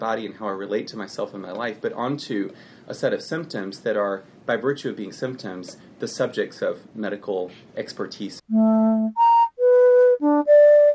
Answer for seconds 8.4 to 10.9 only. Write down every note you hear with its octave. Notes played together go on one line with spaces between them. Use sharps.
A3
A#5
B4
D4
D5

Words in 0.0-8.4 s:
body and how I relate to myself and my life, but onto a set of symptoms that are, by virtue of being symptoms, the subjects of medical expertise